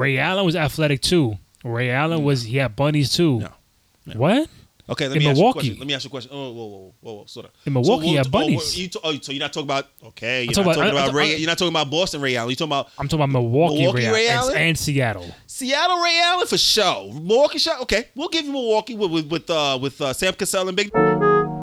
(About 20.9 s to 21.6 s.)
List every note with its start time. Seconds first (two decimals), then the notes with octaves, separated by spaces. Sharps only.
20.93 D#3 F#3 A#3 A4
21.21 G#4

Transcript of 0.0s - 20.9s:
Ray Allen was athletic too Ray Allen was he had bunnies too No. No. what Okay, let In me ask you a Milwaukee. question. Let me ask you a question. Oh, whoa, whoa, whoa, whoa, slow down. In Milwaukee, so, you have oh, bunnies. you to- oh, so you're not talking about okay? You're not about- talking I- about I- Ray. I- You're not talking about Boston Ray Allen. You're talking about I'm talking about Milwaukee, Milwaukee Ray, Ray Allen and, and Seattle Seattle Ray Allen for sure. Milwaukee shot. Okay, we'll give you Milwaukee with with with, uh, with uh, Sam Cassell and Big